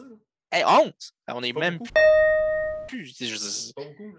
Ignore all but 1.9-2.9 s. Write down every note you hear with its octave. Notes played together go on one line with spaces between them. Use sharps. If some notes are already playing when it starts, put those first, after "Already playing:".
D#5